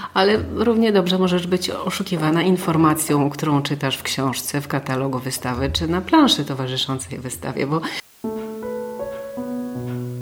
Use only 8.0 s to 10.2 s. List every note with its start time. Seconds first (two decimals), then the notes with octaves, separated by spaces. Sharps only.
8.24 A3
8.62 B4
8.99 C#5
9.37 B3
9.75 B2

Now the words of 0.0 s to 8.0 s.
Ale równie dobrze możesz być oszukiwana informacją, którą czytasz w książce, w katalogu wystawy, czy na planszy towarzyszącej wystawie, bo